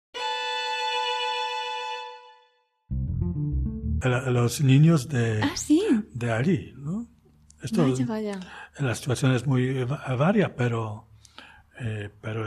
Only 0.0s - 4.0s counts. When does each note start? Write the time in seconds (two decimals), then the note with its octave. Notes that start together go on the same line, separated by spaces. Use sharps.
0.14 B4 A5
2.91 C2
3.07 F1
3.21 F3
3.35 D3
3.52 C2
3.66 A3
3.83 D#1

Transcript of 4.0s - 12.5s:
la- los niños de, Ah, sí. de allí, ¿no? Esto, Vaya, vaya. la situación es muy va- varia, pero, eh, pero